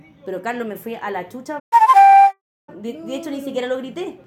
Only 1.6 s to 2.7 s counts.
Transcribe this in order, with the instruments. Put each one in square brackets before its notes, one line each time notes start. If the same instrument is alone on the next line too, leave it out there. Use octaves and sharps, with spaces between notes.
[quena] A#5
A5
C6
G5